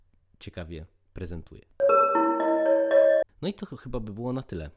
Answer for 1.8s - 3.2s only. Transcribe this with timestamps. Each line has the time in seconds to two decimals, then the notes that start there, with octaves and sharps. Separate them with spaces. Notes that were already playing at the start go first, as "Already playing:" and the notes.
Already playing: C#5
1.89 A#4
2.15 E4
2.40 E4 D#5
2.66 C#5
2.91 C#5 D#5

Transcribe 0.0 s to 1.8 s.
ciekawie prezentuje.